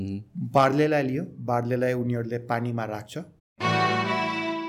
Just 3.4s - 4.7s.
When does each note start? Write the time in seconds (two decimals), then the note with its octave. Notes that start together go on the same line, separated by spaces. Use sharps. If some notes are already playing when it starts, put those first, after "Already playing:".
3.61 A2 E3 G3 F#4
4.04 E4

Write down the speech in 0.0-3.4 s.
बार्लेलाई लियो। बार्लेलाई उनीहरूले पानीमा राख्छ